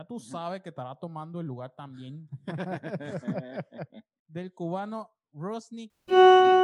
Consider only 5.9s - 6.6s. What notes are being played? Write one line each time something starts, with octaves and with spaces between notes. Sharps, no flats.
F#4